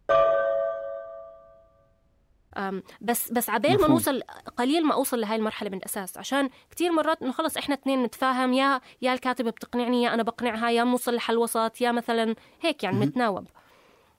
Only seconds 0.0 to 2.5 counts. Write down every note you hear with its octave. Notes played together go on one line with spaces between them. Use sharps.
C#5 E5 D6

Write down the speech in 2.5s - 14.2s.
بس بس عبال ما نوصل قليل ما أوصل لهي المرحلة من الأساس. عشان كثير مرات إنه خلص إحنا اثنين نتفاهم يا يا الكاتبة بتقنعني يا أنا بقنعها يا بنوصل لحل وسط يا مثلا هيك يعني نتناوب